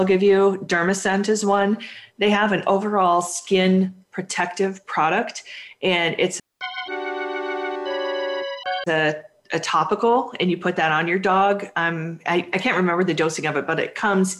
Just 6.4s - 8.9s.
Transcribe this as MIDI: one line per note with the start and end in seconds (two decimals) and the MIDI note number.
6.61 6.88 78
6.61 6.88 84
6.88 8.41 62
6.88 8.41 66
6.88 8.41 67
6.88 7.75 78
7.86 8.56 73
7.86 8.63 83
8.66 8.83 73
8.66 8.77 78
8.66 8.83 91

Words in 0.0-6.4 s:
give you. Dermoscent is one. They have an overall skin protective product, and it's